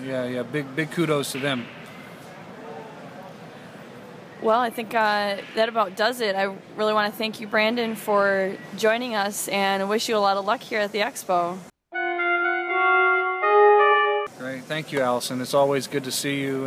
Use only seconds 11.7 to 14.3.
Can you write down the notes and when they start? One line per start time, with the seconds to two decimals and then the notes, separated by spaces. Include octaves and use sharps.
11.94 F4 F#5
12.18 F5
12.44 F#5
12.68 F#4 F5
13.42 G#4 D#5
13.79 D5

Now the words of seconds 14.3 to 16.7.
Great. Thank you, Allison. It's always good to see you.